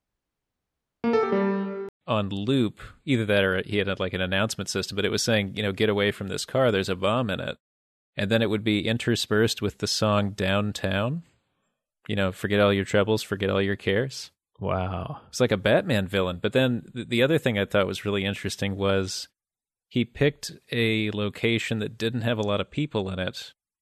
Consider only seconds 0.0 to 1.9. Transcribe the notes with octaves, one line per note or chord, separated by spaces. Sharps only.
A#3
A4
G4
G3